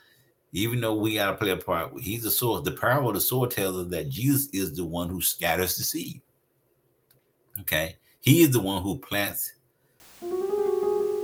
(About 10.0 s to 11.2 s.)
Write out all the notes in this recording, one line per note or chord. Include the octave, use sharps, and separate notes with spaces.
F4
F#4
G4
G#4
G4
F#4
G#4
G#4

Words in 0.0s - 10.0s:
Even though we got to play a part, he's the source. The parable of the sower tells us that Jesus is the one who scatters the seed. Okay. He is the one who plants